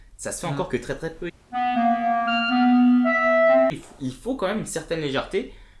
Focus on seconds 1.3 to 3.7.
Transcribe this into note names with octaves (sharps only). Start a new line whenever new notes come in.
B3
A#3
F6
B3
E5
C4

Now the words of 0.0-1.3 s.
ça se fait Mm. encore que très très peu.